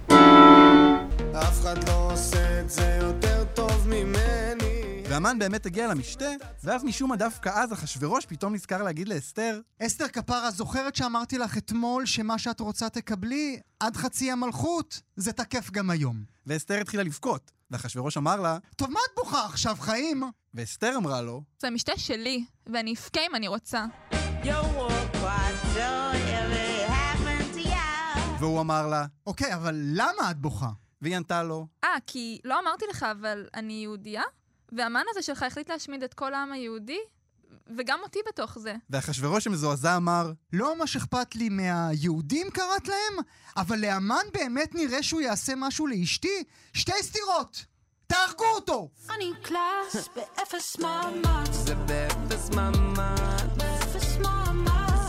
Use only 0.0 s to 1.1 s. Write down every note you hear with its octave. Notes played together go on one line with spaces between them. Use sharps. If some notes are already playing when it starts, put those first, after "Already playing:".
F3 G3 C#4 D4 E4 F#4 A4